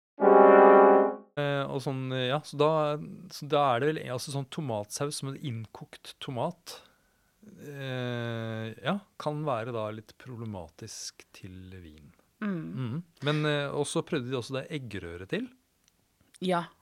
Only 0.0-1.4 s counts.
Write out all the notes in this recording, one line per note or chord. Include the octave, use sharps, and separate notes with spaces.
G3 G#3 C4 C#4 F#4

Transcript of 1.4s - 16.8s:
og sånn, ja, så da, så da er det vel altså sånn tomatsaus som en innkokt tomat eh, Ja, kan være da litt problematisk til vin. Mhm. Men eh, også prøvde de også det eggerøre til. Ja,